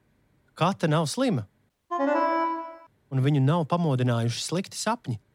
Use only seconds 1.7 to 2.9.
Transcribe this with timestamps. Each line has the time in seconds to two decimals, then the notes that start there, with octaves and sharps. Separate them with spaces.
1.91 F4
1.99 C#4
2.07 D4
2.14 E4